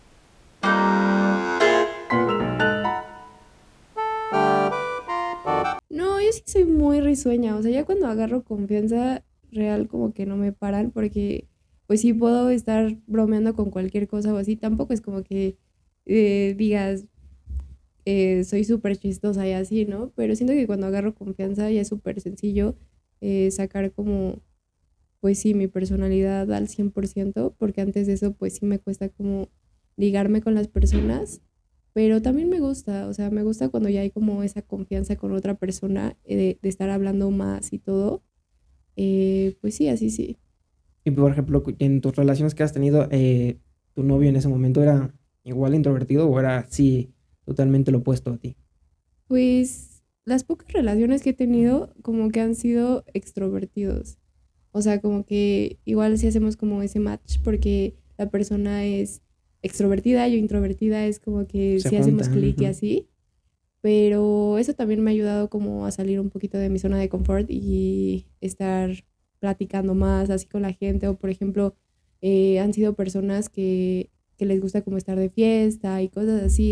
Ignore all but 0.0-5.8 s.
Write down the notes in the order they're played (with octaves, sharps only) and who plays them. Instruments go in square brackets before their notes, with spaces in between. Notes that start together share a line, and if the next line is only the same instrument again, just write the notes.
[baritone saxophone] F2 [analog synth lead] G3 [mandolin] A#3 D#4
[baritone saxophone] A#2 [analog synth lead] E4 [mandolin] F4 G#4 C5
[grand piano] A#2 B3 F#5 C6 B6
G#3 A#4 E6 F7
B1
G#2 A4 D#5 F#6 A6 F7
F#5 A#5 B5
[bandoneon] A4
D3 G3 A3 G4 G5 F6
B4 D6
F4 A#5 C6
F2 D#3 F#4 A4 D5
F#5 G5 D6 E6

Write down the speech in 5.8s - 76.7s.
No, yo sí soy muy risueña. O sea, ya cuando agarro confianza real como que no me paran porque pues sí puedo estar bromeando con cualquier cosa o así. Tampoco es como que eh, digas, eh, soy súper chistosa y así, ¿no? Pero siento que cuando agarro confianza ya es súper sencillo sacar como pues sí, mi personalidad al 100%, porque antes de eso, pues sí me cuesta como ligarme con las personas, pero también me gusta, o sea, me gusta cuando ya hay como esa confianza con otra persona, eh, de, estar hablando más y todo. Eh, pues sí, así sí. Y por ejemplo, en tus relaciones que has tenido, eh, ¿tu novio en ese momento era igual introvertido o era sí totalmente lo opuesto a ti? Pues las pocas relaciones que he tenido como que han sido extrovertidos. O sea, como que igual si hacemos como ese match porque la persona es extrovertida, yo introvertida, es como que si hacemos clic y así. Pero eso también me ha ayudado como a salir un poquito de mi zona de confort y estar platicando más así con la gente. O por ejemplo, eh, han sido personas que, que, les gusta como estar de fiesta y cosas así.